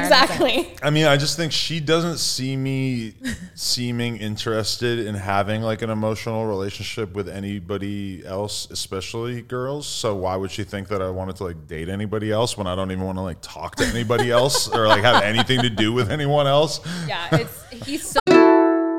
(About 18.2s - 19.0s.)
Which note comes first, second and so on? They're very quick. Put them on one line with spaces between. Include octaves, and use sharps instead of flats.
F#4 E4 A4